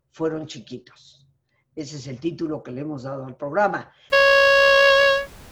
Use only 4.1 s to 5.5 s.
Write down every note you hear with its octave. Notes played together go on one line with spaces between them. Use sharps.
C#5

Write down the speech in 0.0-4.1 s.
fueron chiquitos. Ese es el título que le hemos dado al programa.